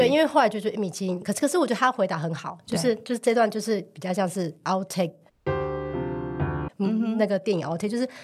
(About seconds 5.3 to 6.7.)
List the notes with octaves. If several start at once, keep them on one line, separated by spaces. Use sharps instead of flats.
D2 G4 C5
C3 F3
D2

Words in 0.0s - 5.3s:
对，因为后来就觉得米其林，可是可是我觉得他回答很好，就是就是这段就是比较像是 outtake。